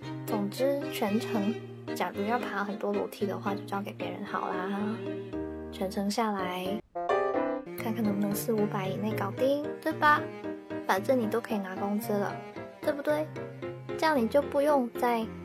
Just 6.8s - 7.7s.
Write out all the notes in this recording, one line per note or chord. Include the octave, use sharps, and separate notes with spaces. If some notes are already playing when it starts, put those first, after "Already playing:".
F3
C3 G4 G#4 D5
E3 C4 D4 B4